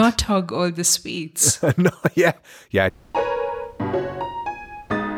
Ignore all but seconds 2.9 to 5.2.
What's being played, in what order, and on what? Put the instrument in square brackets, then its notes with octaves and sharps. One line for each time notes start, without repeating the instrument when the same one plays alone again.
[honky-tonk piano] A#4 B4 C#5 G#5 A#5
G2 B2
F#1 F#4 C#5
A#5
G#5
B1 G#3 D#6 A6